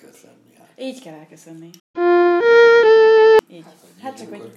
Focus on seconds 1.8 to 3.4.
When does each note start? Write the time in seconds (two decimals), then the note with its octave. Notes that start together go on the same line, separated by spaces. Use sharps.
1.99 F4
2.43 A#4
2.88 A4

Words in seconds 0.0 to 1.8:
köszönni? Hát. Így kell elköszönni.